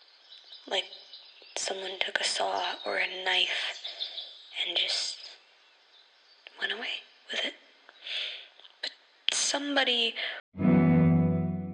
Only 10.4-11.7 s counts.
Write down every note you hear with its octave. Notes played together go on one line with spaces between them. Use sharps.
F#2 E3 B3